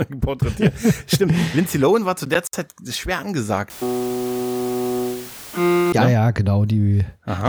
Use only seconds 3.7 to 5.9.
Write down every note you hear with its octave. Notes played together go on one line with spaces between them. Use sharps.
B2
F3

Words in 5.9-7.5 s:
ja, ne? ja, genau, die Aha.